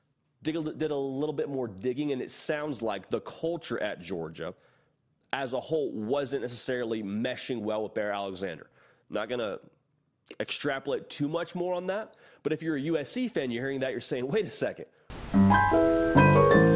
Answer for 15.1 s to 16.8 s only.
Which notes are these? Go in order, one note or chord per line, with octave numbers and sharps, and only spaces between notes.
G2
G#5 B5 C6 G6
E4 G#4 B4 E5
G1 D3 C5 B5 G6 D#7
G#4 A#4 B4 C#5 C#6
A1 A#4 C5 A6